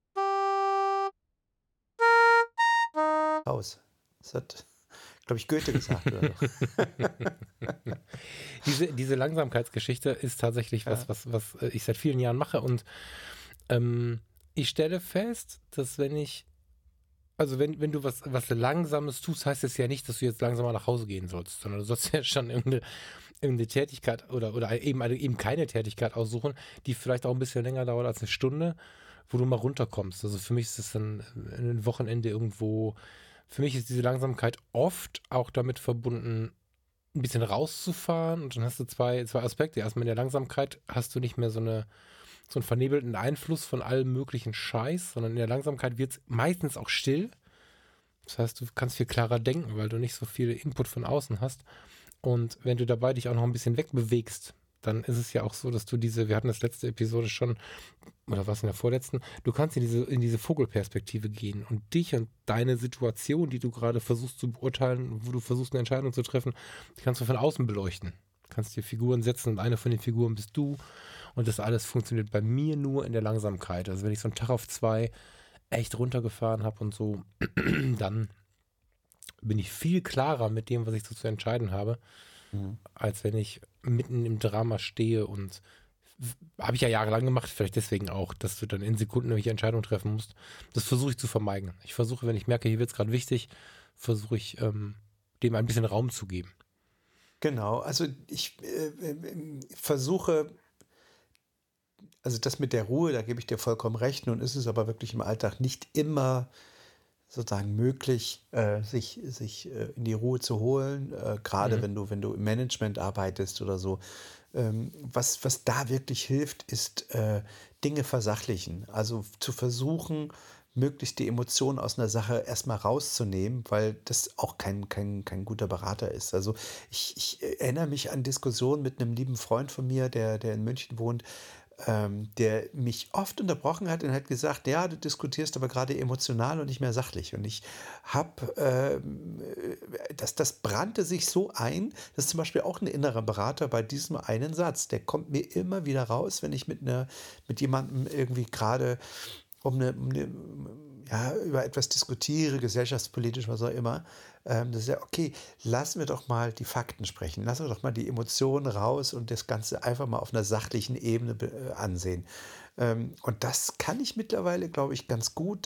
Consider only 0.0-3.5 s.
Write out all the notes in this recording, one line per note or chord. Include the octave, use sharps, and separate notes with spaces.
G4
A#4
A#5
D#4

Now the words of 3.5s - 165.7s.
Haus. Das hat, glaube ich, Goethe gesagt. diese, diese Langsamkeitsgeschichte ist tatsächlich was, ja. was, was ich seit vielen Jahren mache. Und ähm, ich stelle fest, dass wenn ich, also wenn, wenn du was, was Langsames tust, heißt es ja nicht, dass du jetzt langsamer nach Hause gehen sollst, sondern du sollst ja schon irgendeine, irgendeine Tätigkeit oder, oder eben, eben keine Tätigkeit aussuchen, die vielleicht auch ein bisschen länger dauert als eine Stunde wo du mal runterkommst. Also für mich ist es dann ein Wochenende irgendwo. Für mich ist diese Langsamkeit oft auch damit verbunden, ein bisschen rauszufahren und dann hast du zwei, zwei Aspekte. Erstmal in der Langsamkeit hast du nicht mehr so eine, so einen vernebelten Einfluss von allem möglichen Scheiß, sondern in der Langsamkeit wird es meistens auch still. Das heißt, du kannst viel klarer denken, weil du nicht so viel Input von außen hast. Und wenn du dabei dich auch noch ein bisschen wegbewegst, dann ist es ja auch so, dass du diese, wir hatten das letzte Episode schon, oder was in der vorletzten, du kannst in diese, in diese Vogelperspektive gehen und dich und deine Situation, die du gerade versuchst zu beurteilen, wo du versuchst eine Entscheidung zu treffen, die kannst du von außen beleuchten. Du kannst dir Figuren setzen und eine von den Figuren bist du. Und das alles funktioniert bei mir nur in der Langsamkeit. Also wenn ich so einen Tag auf zwei echt runtergefahren habe und so, dann bin ich viel klarer mit dem, was ich so zu entscheiden habe mhm. als wenn ich mitten im Drama stehe und habe ich ja jahrelang gemacht, vielleicht deswegen auch, dass du dann in Sekunden irgendwelche Entscheidungen treffen musst. Das versuche ich zu vermeiden. Ich versuche, wenn ich merke, hier wird es gerade wichtig, versuche ich, ähm, dem ein bisschen Raum zu geben. Genau, also ich äh, äh, versuche, also das mit der Ruhe, da gebe ich dir vollkommen recht. Nun ist es aber wirklich im Alltag nicht immer sozusagen möglich, äh, sich, sich äh, in die Ruhe zu holen, äh, gerade mhm. wenn du, wenn du im Management arbeitest oder so. Ähm, was, was da wirklich hilft, ist äh, Dinge versachlichen. Also zu versuchen, möglichst die Emotionen aus einer Sache erstmal rauszunehmen, weil das auch kein, kein, kein guter Berater ist. Also ich, ich erinnere mich an Diskussionen mit einem lieben Freund von mir, der, der in München wohnt, ähm, der mich oft unterbrochen hat und hat gesagt, ja, du diskutierst aber gerade emotional und nicht mehr sachlich. Und ich habe, ähm, das, das brannte sich so ein, das ist zum Beispiel auch ein innerer Berater bei diesem einen Satz, der kommt mir immer wieder raus, wenn ich mit, einer, mit jemandem irgendwie gerade um eine, um eine ja, über etwas diskutiere, gesellschaftspolitisch, was auch immer, ähm, das ist ja, okay, lassen wir doch mal die Fakten sprechen, lassen wir doch mal die Emotionen raus und das Ganze einfach mal auf einer sachlichen Ebene äh, ansehen. Ähm, und das kann ich mittlerweile, glaube ich, ganz gut,